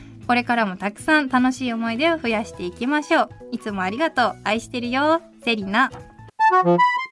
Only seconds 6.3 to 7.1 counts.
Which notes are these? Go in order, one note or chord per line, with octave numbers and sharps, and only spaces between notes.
A5
F#4
F3
B5
C6